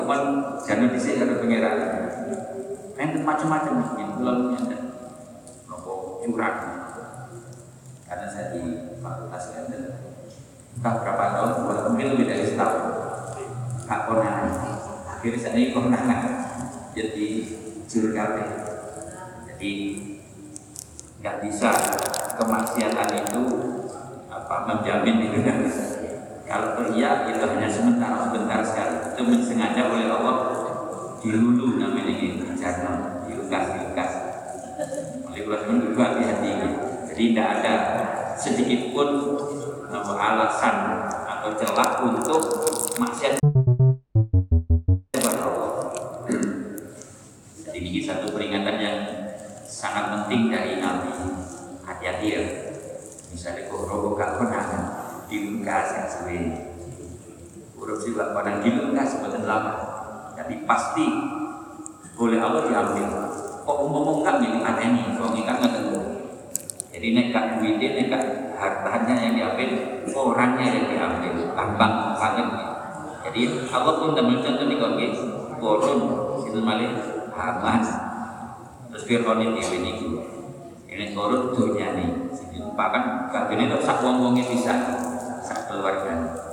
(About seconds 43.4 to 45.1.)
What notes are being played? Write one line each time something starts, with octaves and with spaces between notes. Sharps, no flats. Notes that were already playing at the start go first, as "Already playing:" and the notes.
D3
C3
B2
C3
A2
F#2
E2
E2
F#2